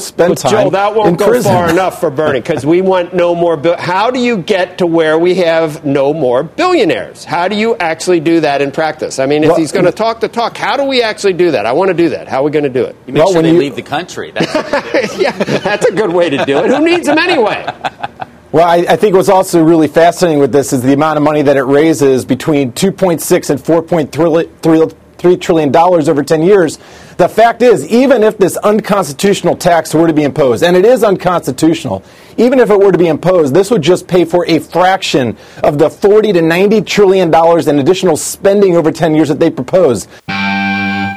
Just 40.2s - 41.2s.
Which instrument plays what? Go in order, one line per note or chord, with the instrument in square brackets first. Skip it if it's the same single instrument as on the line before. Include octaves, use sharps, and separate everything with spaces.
[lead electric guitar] G2 [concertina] G5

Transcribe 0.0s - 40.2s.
spend But time Joel, that in won't go prison. far enough for Bernie because we want no more. Bill- How do you get to where we have no more billionaires? How do you actually do that in practice? I mean, if Well, he's going to talk the talk, how do we actually do that? I want to do that. How are we going to do it? You make Well, sure when they you- leave the country. That's yeah, that's a good way to do it. Who needs them anyway? Well, I, I think what's also really fascinating with this is the amount of money that it raises between 2.6 and 4.3 trillion dollars over 10 years. The fact is, even if this unconstitutional tax were to be imposed, and it is unconstitutional, even if it were to be imposed, this would just pay for a fraction of the 40 to 90 trillion dollars in additional spending over 10 years that they propose.